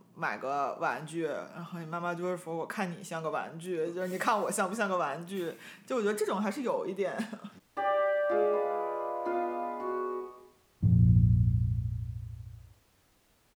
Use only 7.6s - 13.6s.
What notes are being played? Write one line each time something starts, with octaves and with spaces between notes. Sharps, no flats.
G4 D5
G#3 F4
B4
B3 F4 B4 F5
F#4
A#1 F2 G#2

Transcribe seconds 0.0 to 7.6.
买个玩具，然后你妈妈就会说，我看你像个玩具，就是你看我像不像个玩具？就我觉得这种还是有一点